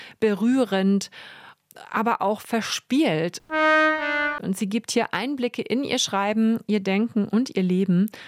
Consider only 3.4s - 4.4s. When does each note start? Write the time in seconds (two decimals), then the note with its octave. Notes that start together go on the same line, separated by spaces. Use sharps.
3.52 D#4
3.99 D4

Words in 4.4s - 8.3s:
Und sie gibt hier Einblicke in ihr Schreiben, ihr Denken und ihr Leben.